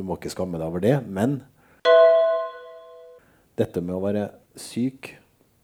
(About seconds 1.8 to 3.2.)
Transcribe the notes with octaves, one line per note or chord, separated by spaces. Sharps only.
B4 E5 C6